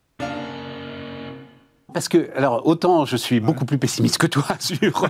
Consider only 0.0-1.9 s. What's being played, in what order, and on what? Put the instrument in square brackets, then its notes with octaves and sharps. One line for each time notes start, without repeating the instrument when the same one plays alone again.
[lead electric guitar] C#3 A#3 [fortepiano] D4 F5